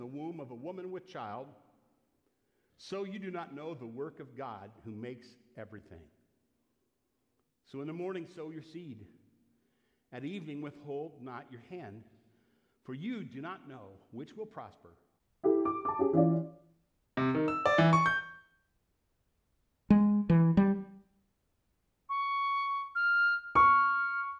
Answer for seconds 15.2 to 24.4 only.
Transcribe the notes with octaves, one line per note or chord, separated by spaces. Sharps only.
E4 G4 A4
D6
A5 D6
C#4 G4 G#4
E3 C#4 F4 D5
C3
D#3
E6
D5
E3
C#6
G6
G#3
E3
G3
C#6
F6
C#6 F6